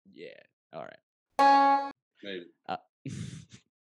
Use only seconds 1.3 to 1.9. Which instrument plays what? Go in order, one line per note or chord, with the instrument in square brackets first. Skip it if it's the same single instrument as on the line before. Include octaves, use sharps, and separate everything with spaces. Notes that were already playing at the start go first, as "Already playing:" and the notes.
[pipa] C#4